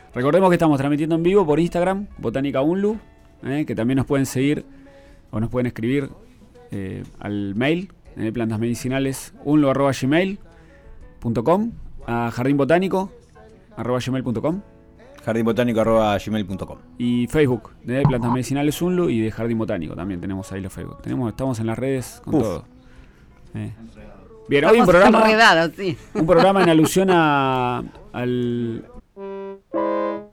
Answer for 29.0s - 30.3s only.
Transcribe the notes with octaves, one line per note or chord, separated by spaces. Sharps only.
G3
G#3 E4 C5 D5 B5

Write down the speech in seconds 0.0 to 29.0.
Recordemos que estamos transmitiendo en vivo por Instagram, Botánica Unlu, eh, que también nos pueden seguir o nos pueden escribir eh, al mail, eh, plantas medicinales, unlu.gmail.com, a jardín botánico, arroba gmail.com jardinbotánico.gmail.com y Facebook de Plantas Medicinales Unlu y de Jardín Botánico también tenemos ahí los Facebook. Tenemos, estamos en las redes con Uf. todo. Eh. Bien, hoy un programa, sí. un programa en alusión a- al,